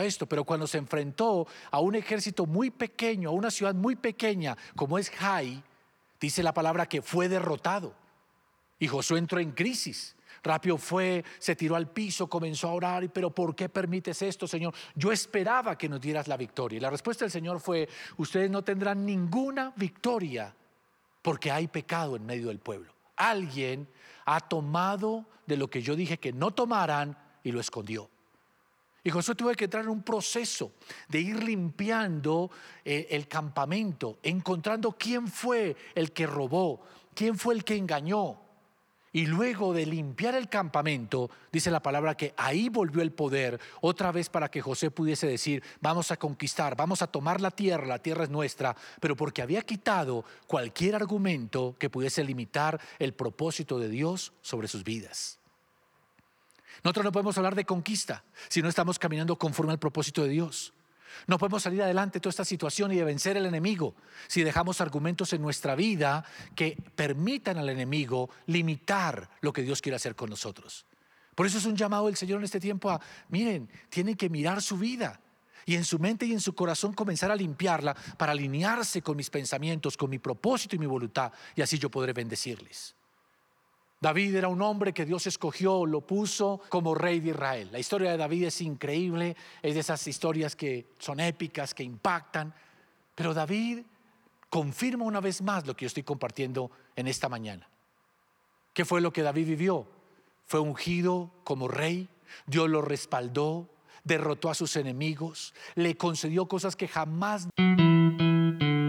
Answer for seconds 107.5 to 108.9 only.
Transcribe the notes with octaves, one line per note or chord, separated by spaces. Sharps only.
F#3
E3
E3
D3